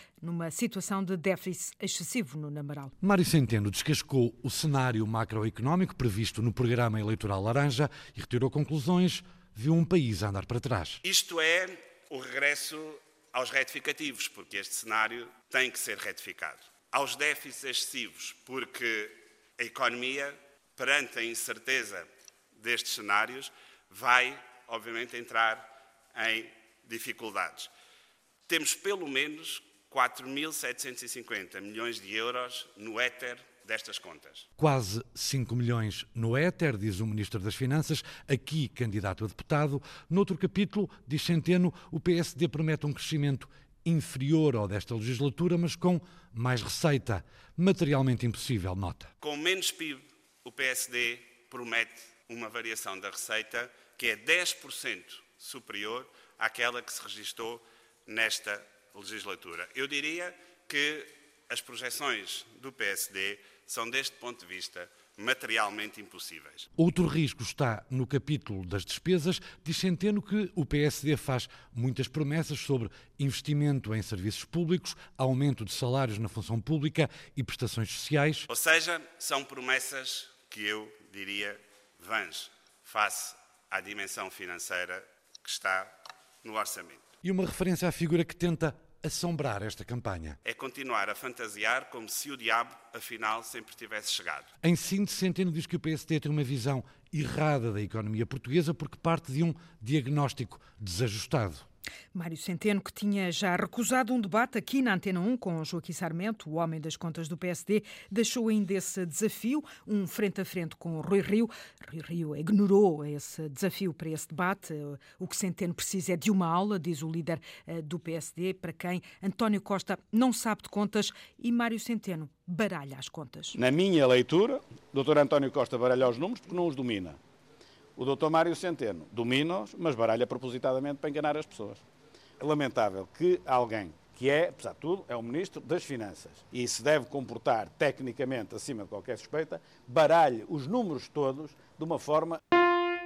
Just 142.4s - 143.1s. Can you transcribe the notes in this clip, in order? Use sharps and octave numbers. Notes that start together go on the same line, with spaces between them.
F4